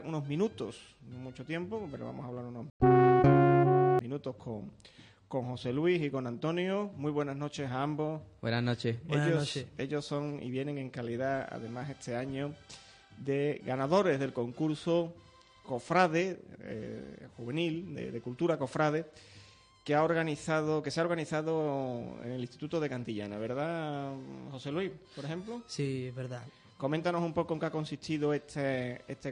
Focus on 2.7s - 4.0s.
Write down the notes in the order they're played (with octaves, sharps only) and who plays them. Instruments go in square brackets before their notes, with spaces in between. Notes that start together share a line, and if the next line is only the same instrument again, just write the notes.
[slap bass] C3 [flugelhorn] F#4
[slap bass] C#3 [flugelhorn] F4
[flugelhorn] F#4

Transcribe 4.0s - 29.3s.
minutos con, con José Luis y con Antonio. Muy buenas noches a ambos. Buenas noches. Ellos, Buenas noches. ellos son y vienen en calidad, además, este año de ganadores del concurso Cofrade eh, juvenil de, de, cultura Cofrade que ha organizado, que se ha organizado en el Instituto de Cantillana, ¿verdad, José Luis, por ejemplo? Sí, es verdad. Coméntanos un poco en qué ha consistido este, este